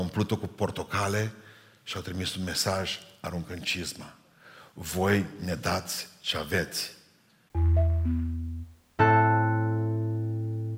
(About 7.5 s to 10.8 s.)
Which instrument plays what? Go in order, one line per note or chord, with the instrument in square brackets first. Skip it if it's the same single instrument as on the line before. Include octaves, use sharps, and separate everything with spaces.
[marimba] E2
E5
B3
[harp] A2 C4 A4 A5 F#6